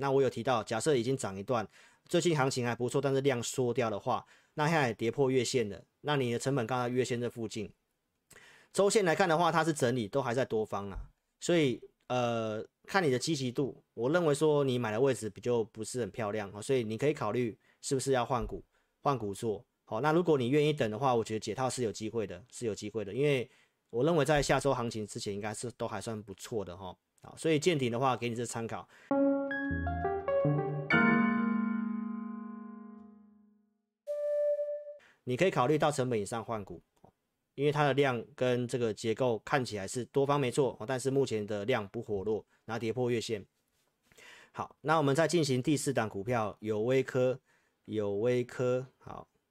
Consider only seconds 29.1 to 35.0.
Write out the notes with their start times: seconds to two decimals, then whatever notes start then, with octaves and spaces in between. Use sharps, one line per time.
29.11 C#4
29.51 G#6
29.71 E2
29.87 F5
30.05 G4
30.28 C#5
30.45 D3
30.58 G4
30.90 G#3 A#3 F6 F#6 A6 C#7
34.08 D5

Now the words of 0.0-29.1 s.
那我有提到，假设已经涨一段。最近行情还不错，但是量缩掉的话，那现在跌破月线了。那你的成本刚好月线这附近，周线来看的话，它是整理，都还在多方啊。所以呃，看你的积极度，我认为说你买的位置比较不是很漂亮啊，所以你可以考虑是不是要换股，换股做。好，那如果你愿意等的话，我觉得解套是有机会的，是有机会的，因为我认为在下周行情之前，应该是都还算不错的哈。好，所以见顶的话，给你这参考，